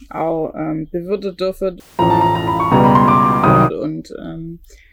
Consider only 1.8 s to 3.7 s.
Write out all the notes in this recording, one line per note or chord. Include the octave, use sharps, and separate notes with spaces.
A1 A2 F3 A#5
A5
A#5
A#5
B5
C#6
C#2 B2 G3 A#5
B5
C6
D6
C2 C3 D#3 F#3 D#6